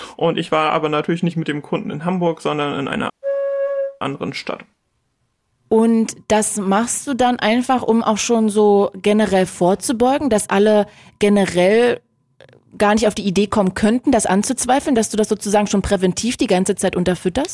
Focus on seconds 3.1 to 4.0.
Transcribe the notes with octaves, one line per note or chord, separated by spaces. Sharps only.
C#5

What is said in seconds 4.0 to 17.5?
anderen Stadt. Und das machst du dann einfach, um auch schon so generell vorzubeugen, dass alle generell gar nicht auf die Idee kommen könnten, das anzuzweifeln, dass du das sozusagen schon präventiv die ganze Zeit unterfütterst?